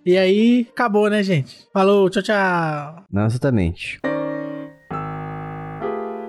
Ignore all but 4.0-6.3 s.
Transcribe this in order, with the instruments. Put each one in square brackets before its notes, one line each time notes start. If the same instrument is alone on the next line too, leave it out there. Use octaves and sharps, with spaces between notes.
[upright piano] D#3 C#4 C5 D5 A#6
G#1 E6
A3 F4 G4 G#4 B4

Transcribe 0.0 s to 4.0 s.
E aí, acabou, né, gente? Falou, tchau, tchau. Não, exatamente.